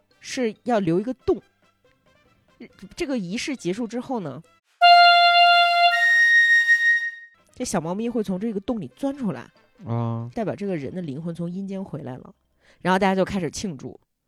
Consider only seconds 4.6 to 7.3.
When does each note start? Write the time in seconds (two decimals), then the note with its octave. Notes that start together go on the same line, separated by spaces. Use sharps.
4.81 F5
5.92 A#6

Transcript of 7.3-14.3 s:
这小猫咪会从这个洞里钻出来，啊，代表这个人的灵魂从阴间回来了，然后大家就开始庆祝，